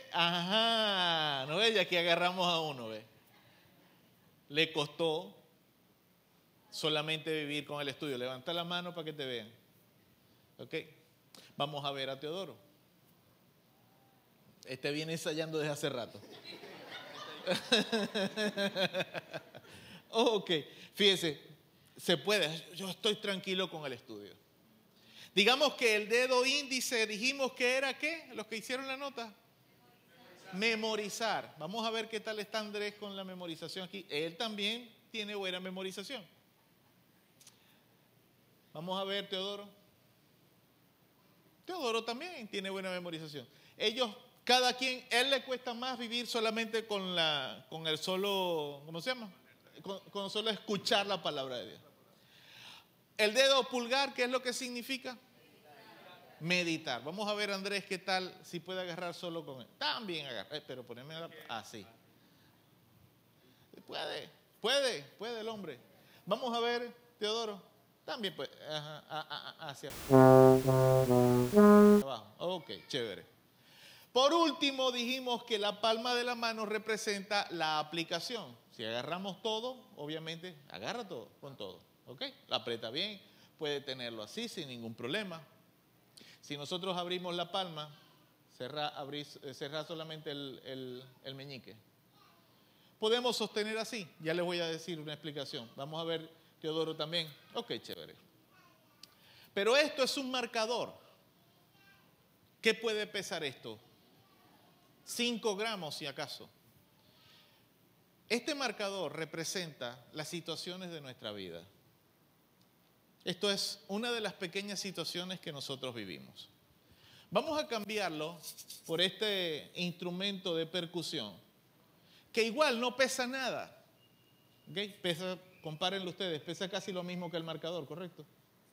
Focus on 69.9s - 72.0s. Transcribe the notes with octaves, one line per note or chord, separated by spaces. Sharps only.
C3
C3
B2
G#3